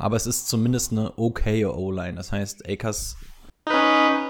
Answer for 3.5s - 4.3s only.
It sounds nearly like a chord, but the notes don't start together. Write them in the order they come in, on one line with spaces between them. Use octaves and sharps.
D#4 B4 C#4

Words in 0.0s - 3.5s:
Aber es ist zumindest eine okay O-Line. Das heißt, Akers